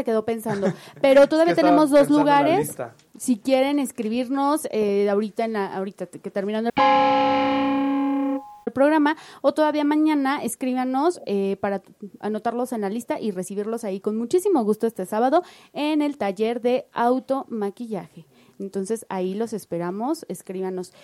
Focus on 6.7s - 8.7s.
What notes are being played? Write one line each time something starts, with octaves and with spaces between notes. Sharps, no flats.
C#4 C5 G#5 C6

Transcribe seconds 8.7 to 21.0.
el programa o todavía mañana escríbanos eh, para anotarlos en la lista y recibirlos ahí con muchísimo gusto este sábado en el taller de automaquillaje. Entonces ahí los esperamos, escríbanos.